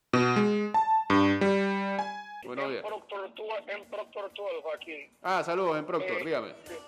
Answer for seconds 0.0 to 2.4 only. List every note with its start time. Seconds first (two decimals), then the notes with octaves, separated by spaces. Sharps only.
0.13 B2
0.36 G#3
0.74 A5
1.10 G2
1.41 G3
1.99 G#5